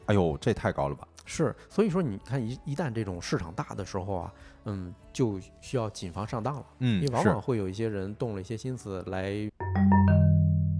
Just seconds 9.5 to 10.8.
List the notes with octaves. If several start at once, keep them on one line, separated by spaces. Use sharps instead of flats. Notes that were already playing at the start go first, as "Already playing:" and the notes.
F#2
G3
F#2
D#3